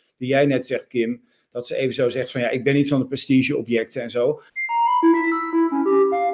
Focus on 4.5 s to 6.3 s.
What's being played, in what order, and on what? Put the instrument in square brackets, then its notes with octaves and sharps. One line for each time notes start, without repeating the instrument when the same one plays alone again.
[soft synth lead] C7
A#5
B5
E4
B6
E6
E4
C#4
G4
F5